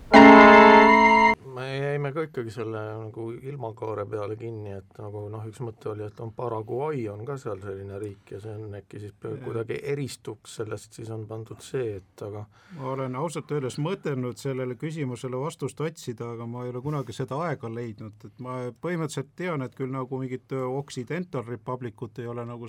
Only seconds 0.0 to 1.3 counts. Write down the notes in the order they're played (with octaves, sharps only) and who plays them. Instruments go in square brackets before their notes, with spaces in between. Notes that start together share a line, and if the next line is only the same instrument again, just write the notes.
[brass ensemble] G#3 A4 [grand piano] A3 [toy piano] C#4 [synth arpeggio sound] A#5 B5 C7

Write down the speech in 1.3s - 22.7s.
me jäime ka ikkagi selle nagu ilmakaare peale kinni, et nagu noh, üks mõte oli, et on Paraguay on ka seal selline riik ja see on äkki siis kuidagi eristuks sellest, siis on pandud see, et aga ma olen ausalt öeldes mõtelnud sellele küsimusele vastust otsida, aga ma ei ole kunagi seda aega leidnud, et ma põhimõtteliselt tean, et küll nagu mingit Occidental Republicut ei ole nagu